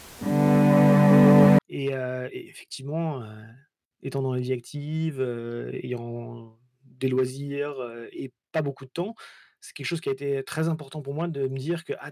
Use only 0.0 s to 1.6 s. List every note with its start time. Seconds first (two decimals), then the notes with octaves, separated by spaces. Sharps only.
0.20 D3 G3 B3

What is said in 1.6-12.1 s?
Et, euh, effectivement, euh, étant dans la vie active, ayant des loisirs et pas beaucoup de temps, c'est quelque chose qui a été très important pour moi de me dire que, ah